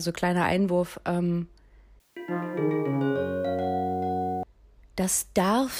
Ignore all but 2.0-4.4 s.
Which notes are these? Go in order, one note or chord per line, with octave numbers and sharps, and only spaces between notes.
F4
F3 D#4
F4
D#3 G#4
G#4
C#3 G#4
C5
F#2 C#5
F#2 F5
F#5
F#5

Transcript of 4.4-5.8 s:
das darf